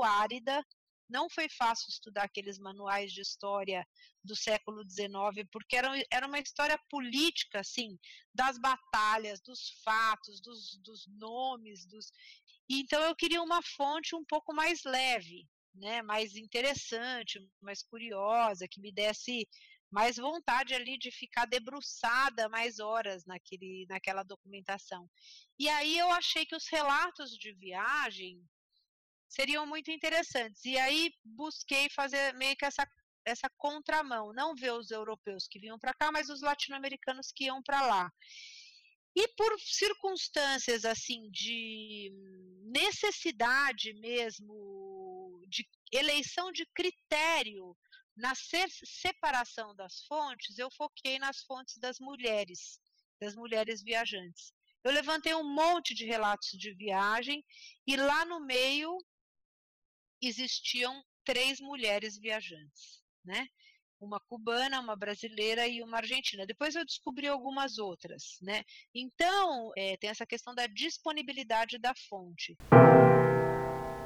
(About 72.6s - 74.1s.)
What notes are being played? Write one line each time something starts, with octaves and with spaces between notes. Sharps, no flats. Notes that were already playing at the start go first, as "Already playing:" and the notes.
C3 E3 A#3 E4 G4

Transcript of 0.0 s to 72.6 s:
árida não foi fácil estudar aqueles manuais de história do século XIX, porque era, era uma história política, assim, das batalhas, dos fatos, dos, dos nomes, dos... então eu queria uma fonte um pouco mais leve, né, mais interessante, mais curiosa, que me desse mais vontade ali de ficar debruçada mais horas naquele, naquela documentação. E aí eu achei que os relatos de viagem seriam muito interessantes. E aí busquei fazer meio que essa, essa contramão, não ver os europeus que vinham para cá, mas os latino-americanos que iam para lá. E por circunstâncias assim de necessidade mesmo, de eleição de critério na separação das fontes, eu foquei nas fontes das mulheres, das mulheres viajantes. Eu levantei um monte de relatos de viagem e lá no meio existiam três mulheres viajantes, né? Uma cubana, uma brasileira e uma argentina. Depois eu descobri algumas outras, né? Então, é, tem essa questão da disponibilidade da fonte.